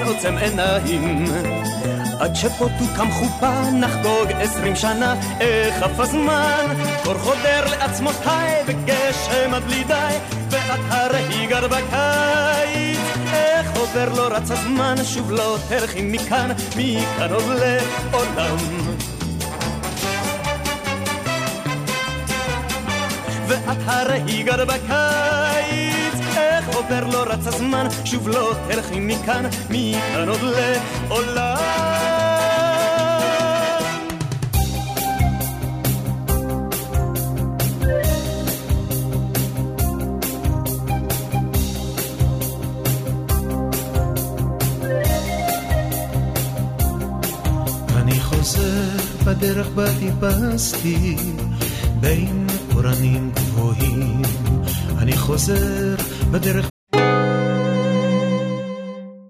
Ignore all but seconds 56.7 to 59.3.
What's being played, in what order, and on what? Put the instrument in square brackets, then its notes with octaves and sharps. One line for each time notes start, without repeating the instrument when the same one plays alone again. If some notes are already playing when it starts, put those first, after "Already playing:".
[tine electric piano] C3 D#4 [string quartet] G3 C5 [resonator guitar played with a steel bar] B3 G#4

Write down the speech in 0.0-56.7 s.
עוצם עיניים. עד שפה תוקם חופה, נחגוג עשרים שנה, איך עף הזמן, קור חודר לעצמותיי, וגשם עד בלי די, ואת הרי גר בקיץ. איך עובר לא רץ הזמן, שוב לא תלכי מכאן, מכאן עוד לעולם. ואת הרי גר בקיץ. איך עובר לא רץ הזמן? שוב לא תלכי מכאן מכאן עוד לעולם. בדרך בה טיפסתי בין אורנים גבוהים. אני חוזר בדרך